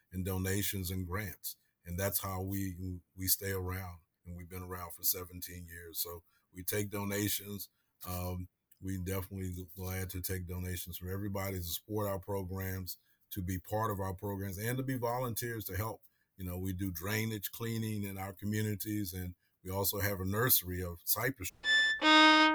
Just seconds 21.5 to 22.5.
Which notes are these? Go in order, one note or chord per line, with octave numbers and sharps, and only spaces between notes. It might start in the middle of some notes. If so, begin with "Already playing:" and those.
A6
D#4